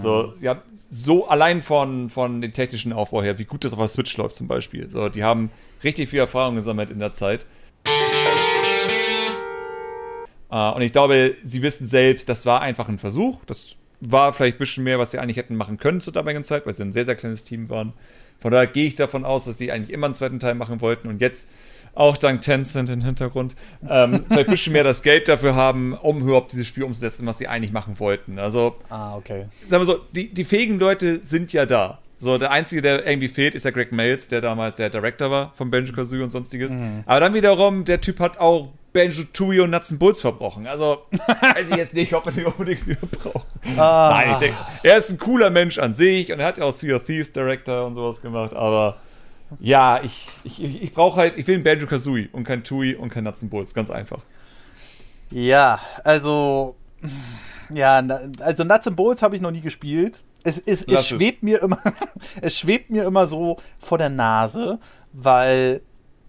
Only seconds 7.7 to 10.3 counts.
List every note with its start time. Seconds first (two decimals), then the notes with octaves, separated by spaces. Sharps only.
7.87 D3 A4
8.00 G4
8.12 D3 A4
8.26 A#4
8.38 F3 A4
8.54 G4
8.63 G3
8.89 A3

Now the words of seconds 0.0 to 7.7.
So, sie haben so allein von, von dem technischen Aufbau her, wie gut das auf der Switch läuft zum Beispiel. So, die haben richtig viel Erfahrung gesammelt in der Zeit.